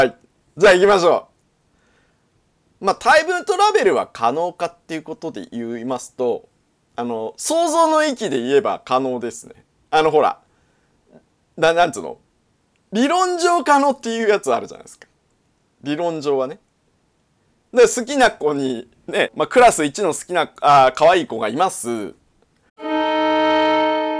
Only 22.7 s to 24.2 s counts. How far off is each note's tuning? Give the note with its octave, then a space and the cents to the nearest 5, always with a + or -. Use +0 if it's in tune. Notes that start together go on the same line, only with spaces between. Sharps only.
D#4 +0 A4 +0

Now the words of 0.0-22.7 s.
はい。じゃあ行きましょう。まあ、タイムトラベルは可能かっていうことで言いますと、あの、想像の域で言えば可能ですね。あの、ほら、な、なんつうの？理論上可能っていうやつあるじゃないですか。理論上はね。で、好きな子に、ね、まあ、クラス1の好きな、あー可愛い子がいます。